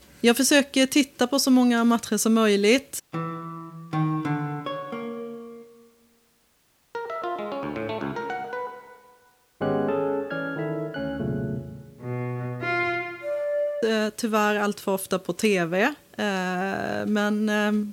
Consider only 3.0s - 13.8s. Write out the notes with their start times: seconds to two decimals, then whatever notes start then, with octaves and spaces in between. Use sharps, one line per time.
3.14 E3
3.93 D#3
4.25 D3
4.66 C#5
4.92 A#3
6.95 A#4
7.10 E5
7.24 F4
7.39 G#3
7.52 C#4
7.63 D2
7.76 A2
7.89 A3
8.01 C#2
8.16 A#4
8.30 F#5
8.53 B4
9.61 G#1 G#3 B3 C#4 G4 F#6
9.88 C#4 G#4 A4 A5
10.30 E3 C#4 D5 F6 G#6
10.56 D#3 E4 A4 E5
10.94 D2 C#4 F#6
11.19 B1 E2 A#2 C#3 A3
12.01 B2
12.61 F4
13.22 D5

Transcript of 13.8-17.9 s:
Eh, tyvärr allt för ofta på tv. Eh, men eh,